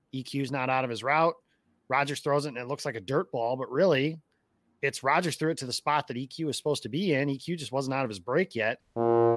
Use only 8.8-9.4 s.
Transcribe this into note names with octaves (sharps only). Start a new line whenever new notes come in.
A#2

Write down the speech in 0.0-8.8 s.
EQ's not out of his route. Rodgers throws it and it looks like a dirt ball, but really it's Rodgers threw it to the spot that EQ was supposed to be in. EQ just wasn't out of his break yet.